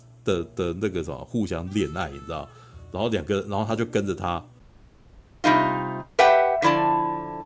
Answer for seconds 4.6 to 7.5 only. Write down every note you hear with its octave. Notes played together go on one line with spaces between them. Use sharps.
C3 G3 D#4 F4
G4 B4 E5 F#5 G5
D3 F3 E4 D5 A5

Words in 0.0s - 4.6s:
的的那个什么互相恋爱，你知道？然后两个，然后他就跟着他，